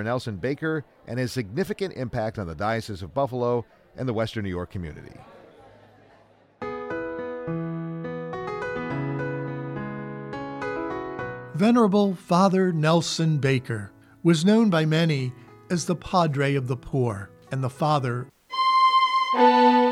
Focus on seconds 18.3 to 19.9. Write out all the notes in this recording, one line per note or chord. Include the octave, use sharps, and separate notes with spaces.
C6
B3 A5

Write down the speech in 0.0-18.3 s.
Nelson Baker and his significant impact on the Diocese of Buffalo and the Western New York community. Venerable Father Nelson Baker was known by many as the Padre of the poor and the Father